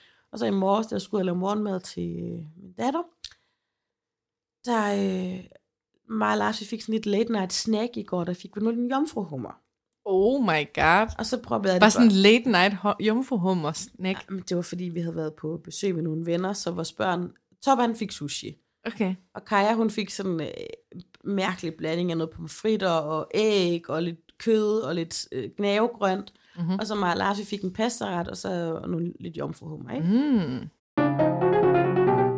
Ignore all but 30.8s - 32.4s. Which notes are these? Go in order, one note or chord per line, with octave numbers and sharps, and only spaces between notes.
C#3 D4
F3 D#4
F3 F#4
G#4
C#3 F#4
F4
F#3 F#4
F#4
B2 G4
G4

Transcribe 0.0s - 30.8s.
Og så i morges, da jeg skulle lave morgenmad til øh, min datter, der øh, mig og Lars, vi fik sådan lidt late night snack i går, der fik vi noget en jomfruhummer. Oh my god. Og så prøvede jeg det Bare sådan en late night jomfruhummer snack. Men det var fordi, vi havde været på besøg med nogle venner, så vores børn... Top, han fik sushi. Okay. Og Kaja, hun fik sådan en øh, mærkelig blanding af noget pomfritter og æg og lidt kød og lidt øh, gnavegrønt. Mhm. Og så mig og Lars, vi fik en pastaret og så nogle, lidt jomfruhummer, ikke? Mm.